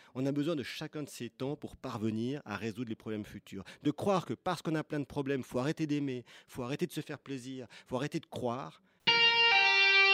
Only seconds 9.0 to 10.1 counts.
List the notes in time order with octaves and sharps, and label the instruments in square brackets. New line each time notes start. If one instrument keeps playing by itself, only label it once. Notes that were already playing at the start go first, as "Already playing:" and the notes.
[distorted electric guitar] A#4
G4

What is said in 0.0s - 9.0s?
On a besoin de chacun de ces temps pour parvenir à résoudre les problèmes futurs. De croire que parce qu'on a plein de problèmes, faut arrêter d'aimer, faut arrêter de se faire plaisir, faut arrêter de croire,